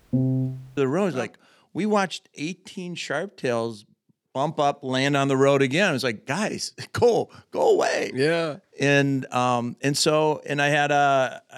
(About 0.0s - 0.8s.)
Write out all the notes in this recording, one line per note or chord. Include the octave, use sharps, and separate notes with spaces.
C3